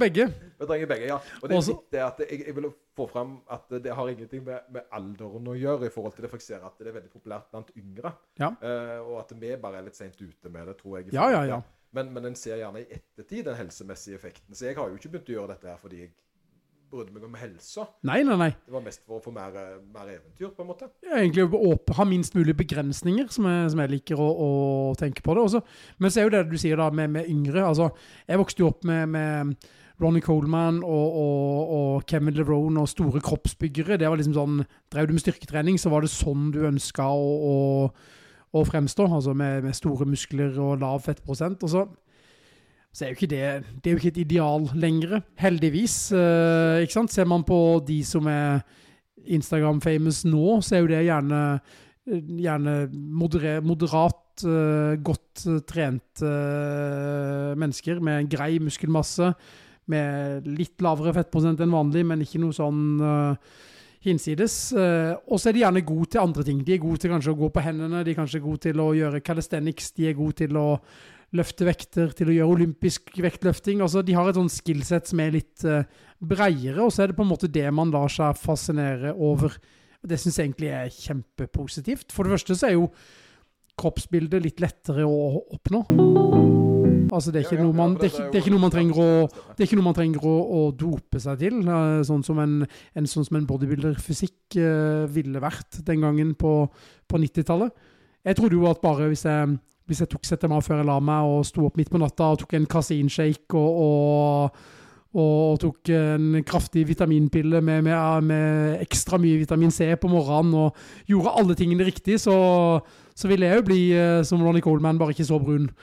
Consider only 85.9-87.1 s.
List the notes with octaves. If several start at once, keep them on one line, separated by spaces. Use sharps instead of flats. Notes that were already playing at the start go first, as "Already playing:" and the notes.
Already playing: C3 E3 B3 D#4
F#4
G4
A2 E3 B3 D#4 G4
F#2 D#3 F#3 B3